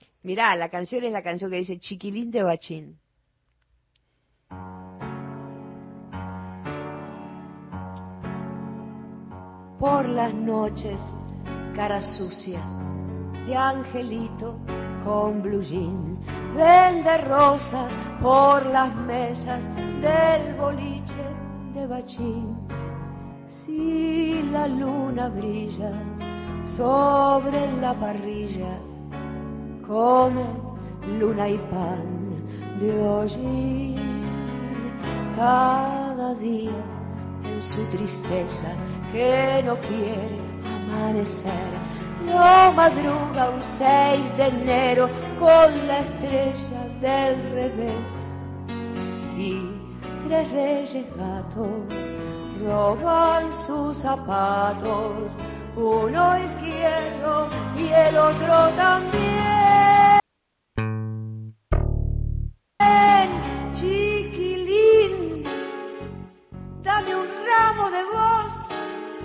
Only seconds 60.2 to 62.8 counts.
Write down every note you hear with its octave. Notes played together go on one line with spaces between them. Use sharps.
A2
D1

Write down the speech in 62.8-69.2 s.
Chiquilín, dame un ramo de voz,